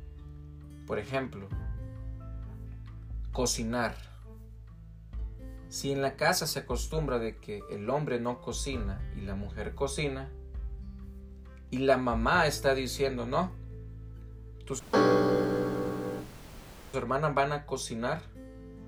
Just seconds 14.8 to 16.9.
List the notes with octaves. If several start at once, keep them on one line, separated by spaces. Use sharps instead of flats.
B1 G2 C#4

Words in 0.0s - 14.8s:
por ejemplo, Cocinar. Si en la casa se acostumbra de que el hombre no cocina y la mujer cocina, y la mamá está diciendo, no, tus